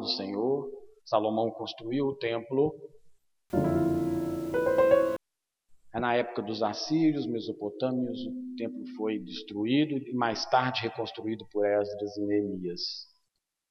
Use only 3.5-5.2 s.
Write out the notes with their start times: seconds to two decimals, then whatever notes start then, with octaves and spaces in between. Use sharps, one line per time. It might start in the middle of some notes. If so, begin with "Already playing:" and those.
3.53 F#1 F2 D3 F4
3.64 E4
3.75 F4
4.54 B4
4.66 C5
4.78 C5
4.91 C#5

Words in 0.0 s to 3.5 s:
do Senhor. Salomão construiu o templo.